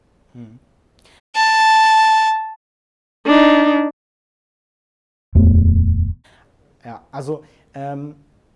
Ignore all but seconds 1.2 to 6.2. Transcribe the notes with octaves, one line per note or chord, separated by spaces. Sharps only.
A5
D4 D#4
D#1 F2 A3 B3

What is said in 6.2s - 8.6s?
Ja, also ähm,